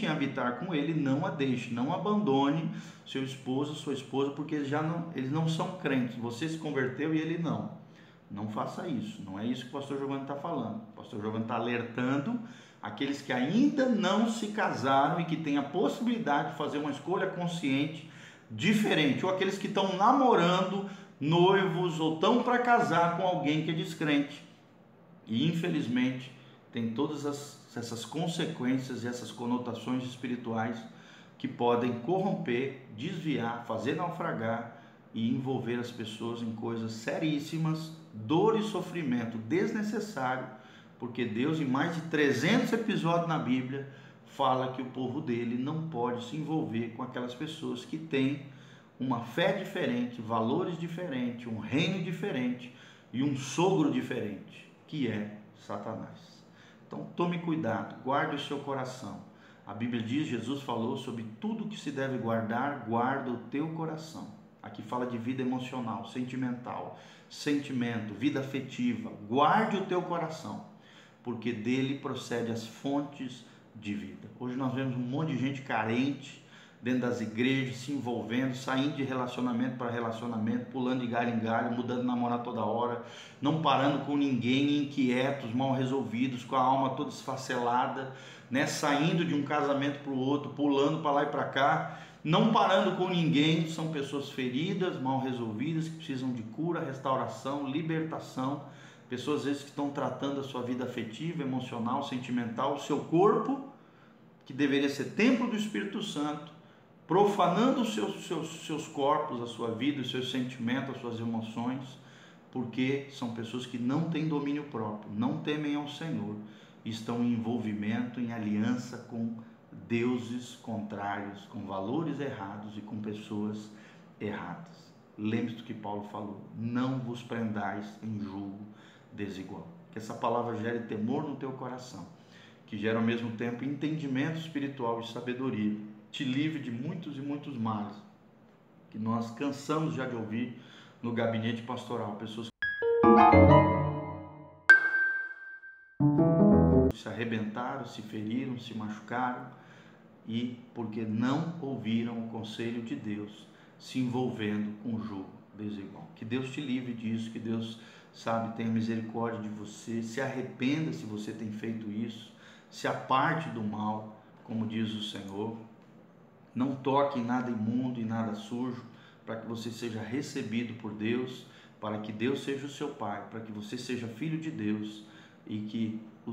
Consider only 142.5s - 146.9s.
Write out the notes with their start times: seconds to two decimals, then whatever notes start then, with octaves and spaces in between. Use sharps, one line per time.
142.62 G#6
142.82 A#4
143.03 A3 A#3 E4 F4 G#5 D6
143.17 F5 F#5 G#5 A5 C6 D#6
143.32 F#2 D#4 A4 C#5 C7
143.48 D3 D5 D#5 A#5 B5
144.70 G6
146.00 D3
146.18 E3
146.39 G#3
146.51 E2
146.72 C3